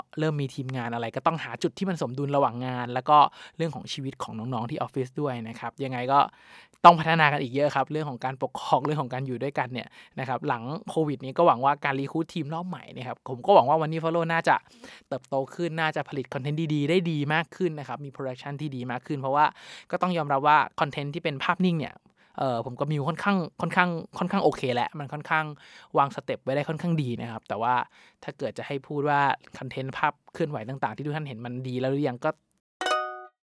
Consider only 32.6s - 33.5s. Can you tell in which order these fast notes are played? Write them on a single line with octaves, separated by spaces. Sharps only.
F#4 F#5 D#5